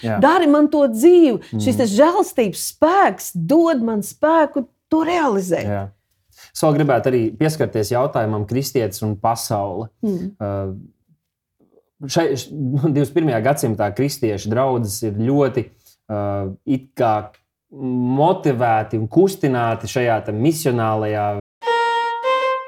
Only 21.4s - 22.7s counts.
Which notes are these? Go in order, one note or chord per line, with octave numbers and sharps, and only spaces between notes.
A#4
C5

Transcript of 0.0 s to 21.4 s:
Jā. Dari man to dzīvi. Mm. Šis žēlstības spēks dod man spēku to realizēt. Jā. Es vēl gribētu arī pieskarties jautājumam, kristietis un pasaule. Mm. Uh, šai, š- 21. gadsimtā kristiešu draugs ir ļoti uh, motivēti un kustināti šajā misionālajā